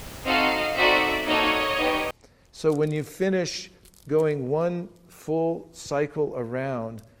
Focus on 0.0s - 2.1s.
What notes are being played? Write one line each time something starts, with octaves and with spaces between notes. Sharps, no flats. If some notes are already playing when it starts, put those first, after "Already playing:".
C4 D#4 F#4 A4 D#5 F5
C4 D#4 F#4 A4 D5 E5
A#3 D#4 F#4 A4 C#5 D#5
B3 D#4 G4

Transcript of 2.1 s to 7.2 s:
So when you finish going one full cycle around,